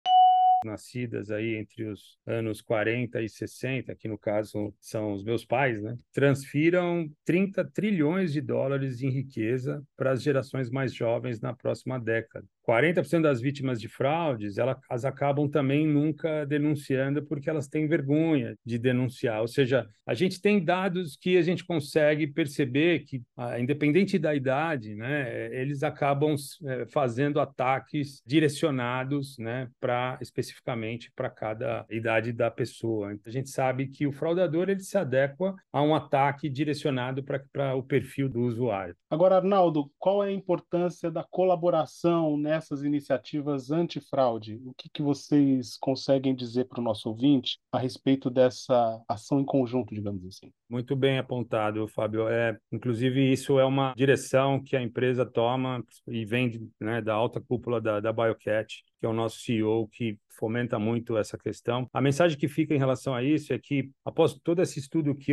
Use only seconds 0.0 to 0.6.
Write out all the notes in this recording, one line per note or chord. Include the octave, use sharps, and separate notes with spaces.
F#5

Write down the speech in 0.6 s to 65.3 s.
nascidas aí entre os anos 40 e 60, que no caso são os meus pais, né, transfiram 30 trilhões de dólares em riqueza para as gerações mais jovens na próxima década. 40% das vítimas de fraudes, elas acabam também nunca denunciando porque elas têm vergonha de denunciar. Ou seja, a gente tem dados que a gente consegue perceber que, independente da idade, né, eles acabam é, fazendo ataques direcionados né, para especificamente para cada idade da pessoa. A gente sabe que o fraudador ele se adequa a um ataque direcionado para o perfil do usuário. Agora, Arnaldo, qual é a importância da colaboração né, nessas iniciativas antifraude, o que, que vocês conseguem dizer para o nosso ouvinte a respeito dessa ação em conjunto, digamos assim? Muito bem apontado, Fábio. É, inclusive, isso é uma direção que a empresa toma e vem né, da alta cúpula da, da BioCat, que é o nosso CEO, que fomenta muito essa questão. A mensagem que fica em relação a isso é que, após todo esse estudo que